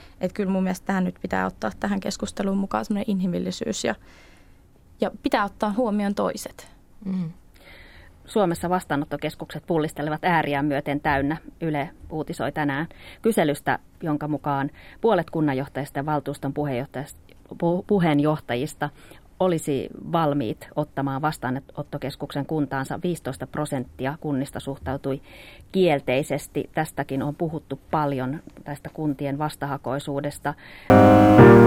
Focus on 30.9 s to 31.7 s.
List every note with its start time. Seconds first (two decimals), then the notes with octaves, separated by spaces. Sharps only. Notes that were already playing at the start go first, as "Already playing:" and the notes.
Already playing: G#2 G3 C4
31.38 A#2 G3 A#3